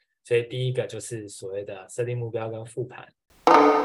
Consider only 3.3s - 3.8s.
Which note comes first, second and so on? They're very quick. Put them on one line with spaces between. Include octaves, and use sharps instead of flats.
E3 D#4 D3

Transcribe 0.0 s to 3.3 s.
所以第一个就是所谓的设定目标跟复盘。